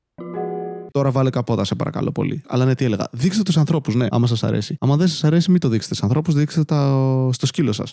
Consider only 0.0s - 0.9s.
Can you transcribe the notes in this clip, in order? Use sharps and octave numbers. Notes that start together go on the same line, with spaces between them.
F3 F4
G#3 F#4 D#5 F#5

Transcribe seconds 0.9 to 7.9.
Τώρα βάλε καπότα, σε παρακαλώ πολύ. Αλλά ναι, τι έλεγα. Δείξτε τους ανθρώπους, ναι, άμα σας αρέσει. Άμα δεν σας αρέσει, μην το δείξετε στους ανθρώπους, δείξτε τα στο σκύλο σας.